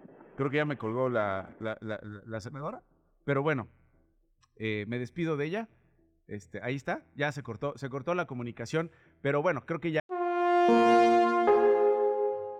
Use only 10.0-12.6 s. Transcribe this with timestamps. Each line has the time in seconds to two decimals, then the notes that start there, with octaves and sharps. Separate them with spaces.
10.12 F4
10.68 A#3
11.47 G#4 C5 G#5